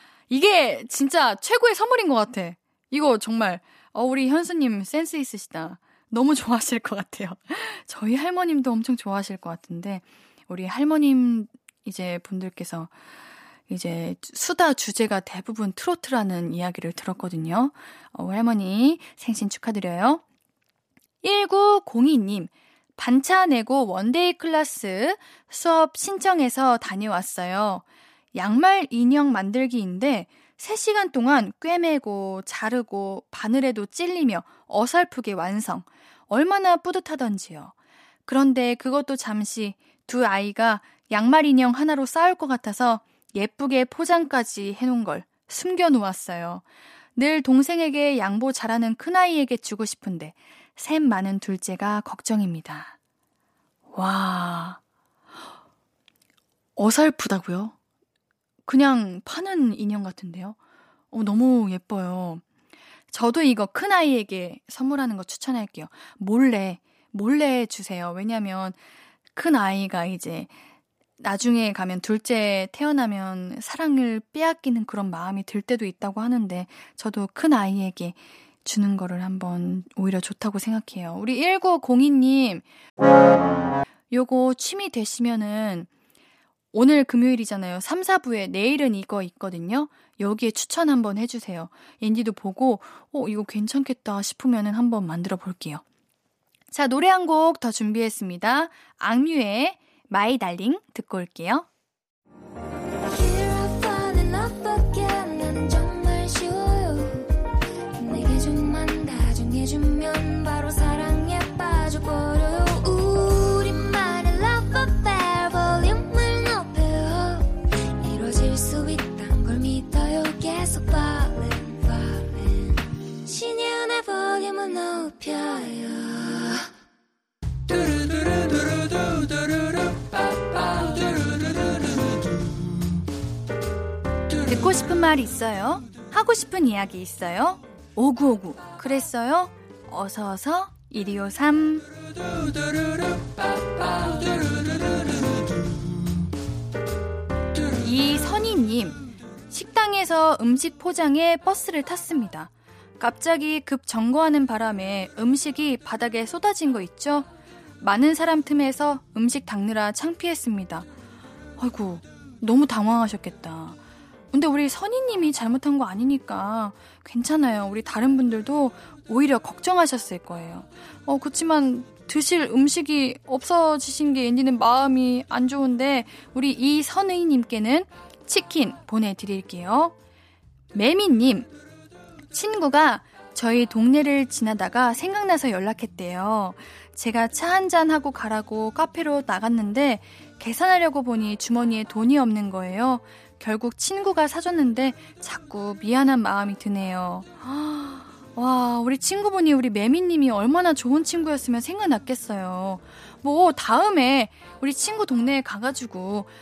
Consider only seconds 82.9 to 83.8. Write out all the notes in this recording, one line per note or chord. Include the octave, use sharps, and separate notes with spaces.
C#3 F3 G#3 C#4
F2
C#3